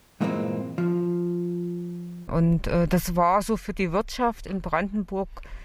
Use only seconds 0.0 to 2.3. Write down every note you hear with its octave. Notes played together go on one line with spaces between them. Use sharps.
G2 A#2 E3 G#3 A#3 C4
F3